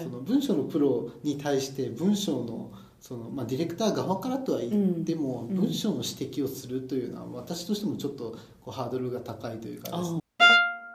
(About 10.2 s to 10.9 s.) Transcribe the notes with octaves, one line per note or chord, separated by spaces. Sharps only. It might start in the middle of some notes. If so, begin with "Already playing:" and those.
F5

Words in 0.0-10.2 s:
その文章のプロに対して文章のその、まあ、ディレクター側からとは言っても、うん。文章の指摘をするというのは私としてもちょっとこうハードルが高いというかあですね。